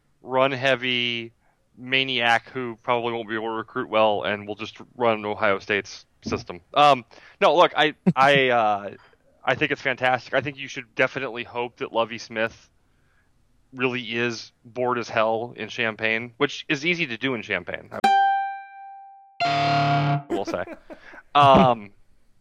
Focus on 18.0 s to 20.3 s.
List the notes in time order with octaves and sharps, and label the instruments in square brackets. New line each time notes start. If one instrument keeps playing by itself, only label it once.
[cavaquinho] G5
[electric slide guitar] D3 F5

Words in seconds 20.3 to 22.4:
will say, um,